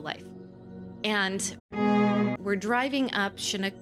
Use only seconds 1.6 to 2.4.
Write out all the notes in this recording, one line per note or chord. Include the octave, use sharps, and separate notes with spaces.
B2 G#3 G#4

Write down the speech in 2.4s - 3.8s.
we're driving up Chinook